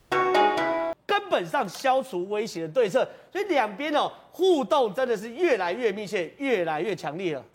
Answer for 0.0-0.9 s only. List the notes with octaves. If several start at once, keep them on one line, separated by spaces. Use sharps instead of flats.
B2 F#4
G#3 D#4 G#4
B2 E4